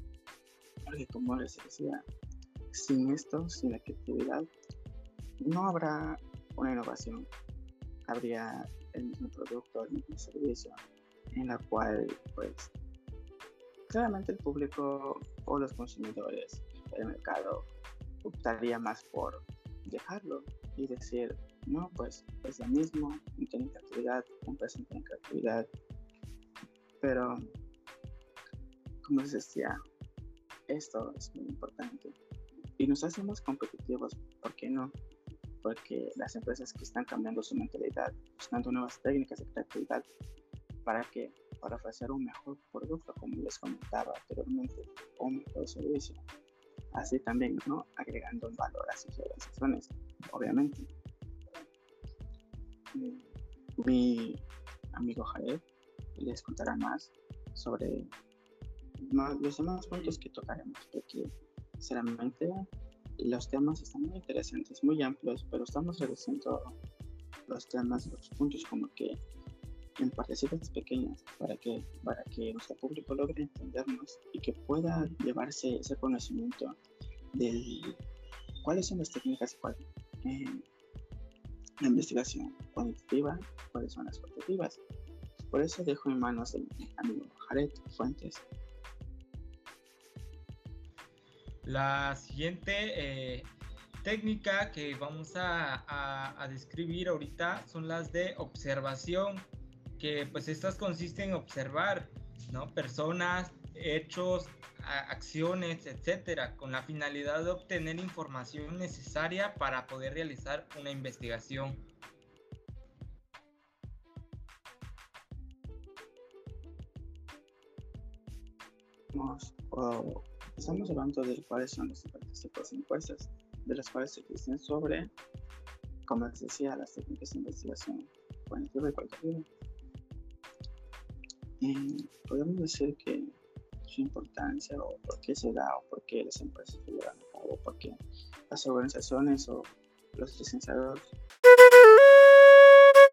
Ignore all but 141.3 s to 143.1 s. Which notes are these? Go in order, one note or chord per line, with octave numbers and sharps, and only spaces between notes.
B4
B4
B4
A4
C#5
C#5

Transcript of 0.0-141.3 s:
porque como les decía, sin esto, sin la creatividad, no habrá una innovación. Habría el mismo producto, el mismo servicio, en la cual, pues, claramente el público o los consumidores del mercado optaría más por dejarlo y decir, no, pues es lo mismo, no tiene creatividad, empresa no tiene creatividad. Pero, como les decía, esto es muy importante. Y nos hace más competitivos, ¿por qué no? Porque las empresas que están cambiando su mentalidad, buscando nuevas técnicas de creatividad, ¿para que Para ofrecer un mejor producto, como les comentaba anteriormente, o un mejor servicio. Así también, ¿no? Agregando valor a sus organizaciones, obviamente. Mi amigo Jared les contará más sobre los demás puntos que tocaremos, porque sinceramente los temas están muy interesantes, muy amplios, pero estamos reduciendo los temas, los puntos como que en partecitas pequeñas para que, para que nuestro público logre entendernos y que pueda llevarse ese conocimiento de cuáles son las técnicas, cuál, eh, la investigación cuantitativa, cuáles son las cualitativas. Por eso dejo en manos de mi amigo Jared Fuentes La siguiente eh, técnica que vamos a, describir ahorita son las de observación, que pues estas consisten en observar ¿no? personas, hechos, acciones, etcétera, con la finalidad de obtener información necesaria para poder realizar una investigación. Estamos hablando de cuáles son los diferentes tipos de encuestas. de las cuales existen sobre, como les decía, las técnicas de investigación cuantitativa y cualitativa. Podemos decir que su importancia o por qué se da o por qué las empresas lo llevan a cabo, por qué las organizaciones o los licenciados